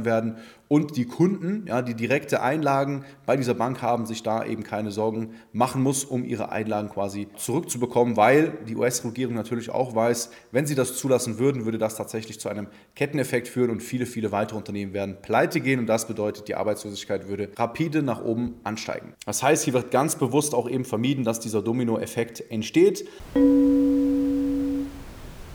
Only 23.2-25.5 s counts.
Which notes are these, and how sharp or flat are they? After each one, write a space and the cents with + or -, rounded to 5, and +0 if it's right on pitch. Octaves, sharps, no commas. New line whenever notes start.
C#4 +10 B4 +0